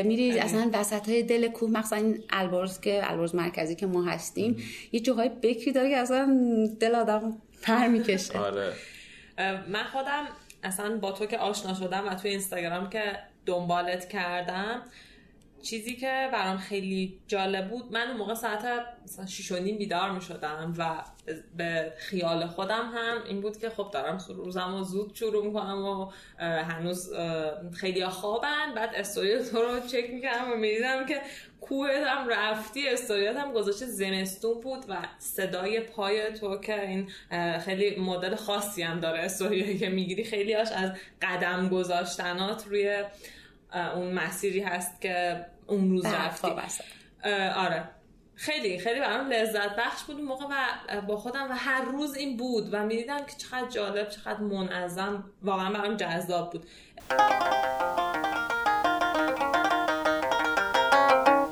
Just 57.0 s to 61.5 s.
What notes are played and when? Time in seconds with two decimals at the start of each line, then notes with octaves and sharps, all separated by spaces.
57.10 C3
57.19 G#4
57.28 G#3 G4
57.41 C3 F4
57.51 G4
57.63 C3
57.80 F3
57.97 A#3 F4
58.14 D#3
58.24 G4
58.32 A#3 A#4
58.50 A#3 A#4
58.66 D#3 G#4
58.84 D#3 F4
59.01 D#3 F4
59.14 D#3 D#4
59.28 C4
59.36 A#3 C#4
59.54 D#3 F4
59.64 G4
59.70 D#3 F4
59.88 D#3 D#4
60.05 D#3 D#4
60.22 C3
60.31 A#4
60.39 D#3
60.44 A#4
60.57 G3 A#4
60.74 C3 A#4
60.92 C3 C#4
61.08 A#3 C4
61.26 D#3 C#4